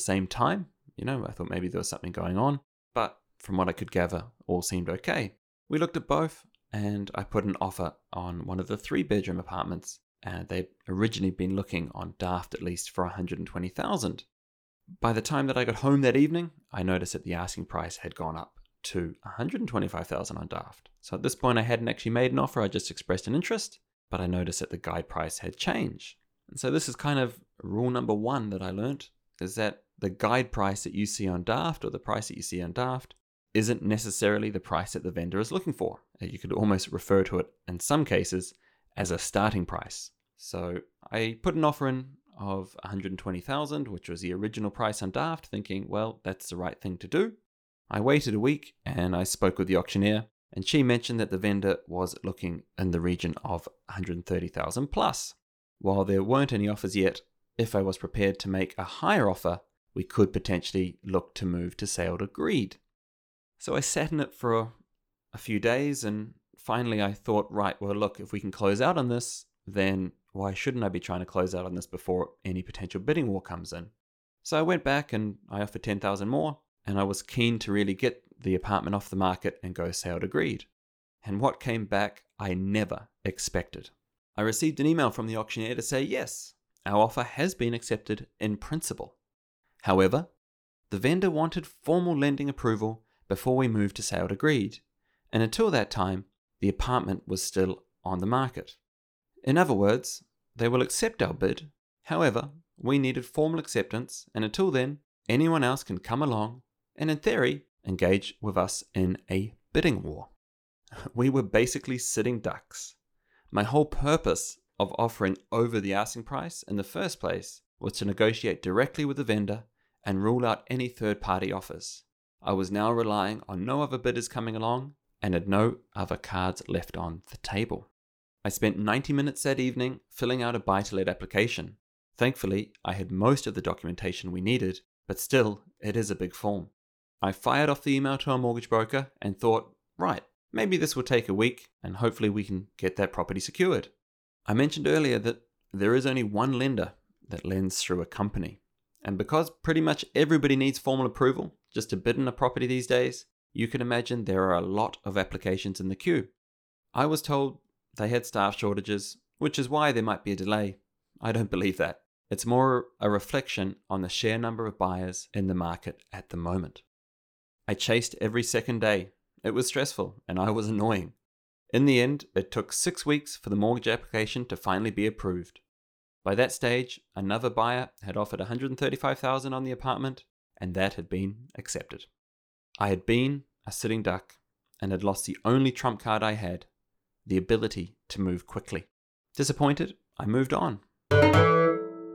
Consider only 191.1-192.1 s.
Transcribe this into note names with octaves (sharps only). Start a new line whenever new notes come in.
D3
D#4
E3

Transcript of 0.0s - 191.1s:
same time. You know, I thought maybe there was something going on, but from what I could gather, all seemed okay. We looked at both, and I put an offer on one of the three bedroom apartments, and they'd originally been looking on Daft at least for 120,000. By the time that I got home that evening, I noticed that the asking price had gone up to 125,000 on Daft. So at this point I hadn't actually made an offer, I just expressed an interest, but I noticed that the guide price had changed. And so this is kind of rule number 1 that I learned is that the guide price that you see on Daft or the price that you see on Daft isn't necessarily the price that the vendor is looking for. Uh, you could almost refer to it in some cases as a starting price. So I put an offer in of 120,000, which was the original price on Daft, thinking, well, that's the right thing to do. I waited a week and I spoke with the auctioneer, and she mentioned that the vendor was looking in the region of 130,000 plus. While there weren't any offers yet, if I was prepared to make a higher offer, we could potentially look to move to sale agreed. So I sat in it for a, a few days and finally I thought, right, well, look, if we can close out on this, then why shouldn't I be trying to close out on this before any potential bidding war comes in? So I went back and I offered 10,000 more, and I was keen to really get the apartment off the market and go sale to agreed. And what came back, I never expected. I received an email from the auctioneer to say yes, our offer has been accepted in principle. However, the vendor wanted formal lending approval before we moved to sale agreed, and until that time, the apartment was still on the market. In other words, they will accept our bid. However, we needed formal acceptance, and until then, anyone else can come along and, in theory, engage with us in a bidding war. We were basically sitting ducks. My whole purpose of offering over the asking price in the first place was to negotiate directly with the vendor and rule out any third party offers. I was now relying on no other bidders coming along and had no other cards left on the table. I spent 90 minutes that evening filling out a buy to let application. Thankfully, I had most of the documentation we needed, but still, it is a big form. I fired off the email to our mortgage broker and thought, right, maybe this will take a week and hopefully we can get that property secured. I mentioned earlier that there is only one lender that lends through a company. And because pretty much everybody needs formal approval just to bid on a property these days, you can imagine there are a lot of applications in the queue. I was told they had staff shortages, which is why there might be a delay. I don't believe that. It's more a reflection on the sheer number of buyers in the market at the moment. I chased every second day. It was stressful and I was annoying. In the end, it took six weeks for the mortgage application to finally be approved. By that stage, another buyer had offered 135,000 on the apartment, and that had been accepted. I had been a sitting duck and had lost the only trump card I had, the ability to move quickly. Disappointed, I moved on.